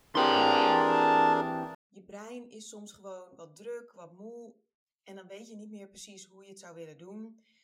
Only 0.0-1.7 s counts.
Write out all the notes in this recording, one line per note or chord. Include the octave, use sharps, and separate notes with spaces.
E3 C4 D4 G4 G#4 A#4 A5 C6